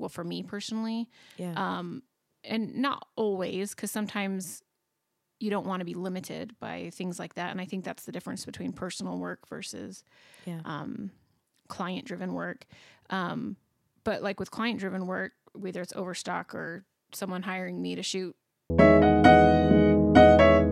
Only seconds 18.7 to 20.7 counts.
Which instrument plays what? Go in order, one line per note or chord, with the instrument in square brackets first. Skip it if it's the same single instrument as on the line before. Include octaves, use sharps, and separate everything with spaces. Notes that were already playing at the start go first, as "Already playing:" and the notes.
Already playing: [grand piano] E2
[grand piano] D#3 G#3 [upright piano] C#5 E5
[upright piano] D#5 F#5
[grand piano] E2 [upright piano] D#5 F#5
[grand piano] D#3 G#3
[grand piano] E2 [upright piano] D#5 F#5
[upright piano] C#5 E5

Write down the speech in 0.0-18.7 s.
Well, for me personally, yeah. And not always, because sometimes you don't want to be limited by things like that. And I think that's the difference between personal work versus yeah. client driven work. Um, but like with client driven work, whether it's overstock or someone hiring me to shoot,